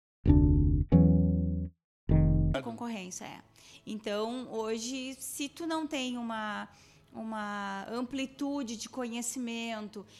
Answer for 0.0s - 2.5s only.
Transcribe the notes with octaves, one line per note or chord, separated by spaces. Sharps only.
F1 D2 D4
E2 E3 F#3 C#4
F1 D#3